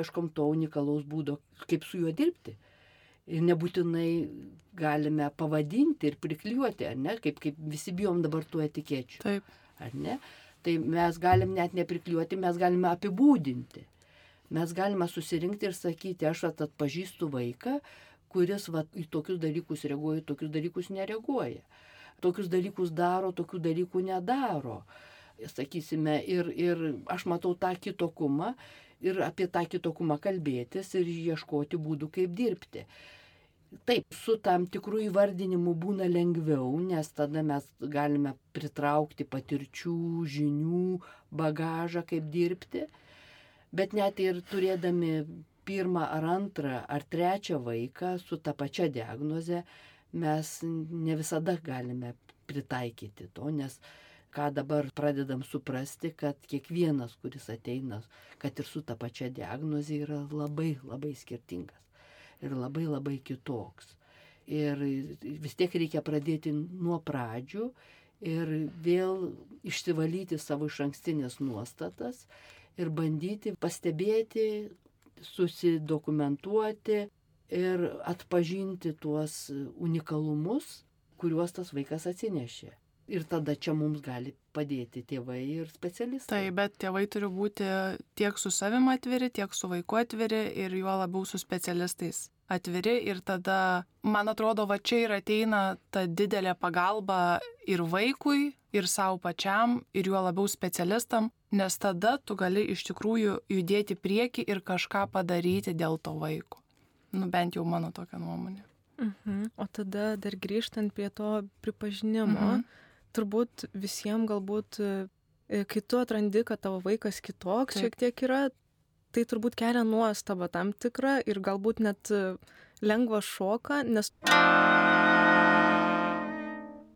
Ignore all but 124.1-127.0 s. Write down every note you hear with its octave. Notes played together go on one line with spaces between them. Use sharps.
F3 A3 C4 D4 D#4 F#5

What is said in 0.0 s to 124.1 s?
ieškom to unikalaus būdo, kaip su juo dirbti. Ir nebūtinai galime pavadinti ir priklijuoti, ar ne, kaip, kaip visi bijom dabar tų etikečių. Taip. Ar ne? Tai mes galim net nepriklijuoti, mes galime apibūdinti. Mes galime susirinkti ir sakyti, aš atpažįstu vaiką, kuris va, į tokius dalykus reaguoja, į tokius dalykus nereaguoja. Tokius dalykus daro, tokių dalykų nedaro. Sakysime, ir, ir aš matau tą kitokumą ir apie tą kitokumą kalbėtis ir ieškoti būdų, kaip dirbti. Taip, su tam tikrų įvardinimu būna lengviau, nes tada mes galime pritraukti patirčių, žinių, bagažą, kaip dirbti. Bet net ir turėdami pirmą ar antrą ar trečią vaiką su ta pačia diagnoze, mes ne visada galime pritaikyti to, nes ką dabar pradedam suprasti, kad kiekvienas, kuris ateina, kad ir su ta pačia diagnoze, yra labai labai skirtingas ir labai labai kitoks. Ir vis tiek reikia pradėti nuo pradžių ir vėl išsivalyti savo iš ankstinės nuostatas ir bandyti pastebėti, susidokumentuoti ir atpažinti tuos unikalumus, kuriuos tas vaikas atsinešė. Ir tada čia mums gali padėti tėvai ir specialistai. Taip, bet tėvai turi būti tiek su savim atviri, tiek su vaiku atviri ir juo labiau su specialistais atviri. Ir tada, man atrodo, va čia ir ateina ta didelė pagalba ir vaikui, ir savo pačiam, ir juo labiau specialistam, nes tada tu gali iš tikrųjų judėti prieki ir kažką padaryti dėl to vaiko. Nu bent jau mano tokia nuomonė. Mhm. O tada dar grįžtant prie to pripažinimo, mhm. turbūt visiems galbūt, e, kai tu atrandi, kad tavo vaikas kitoks Taip. šiek tiek yra, tai turbūt kelia nuostabą tam tikrą ir galbūt net e, lengvą šoką, nes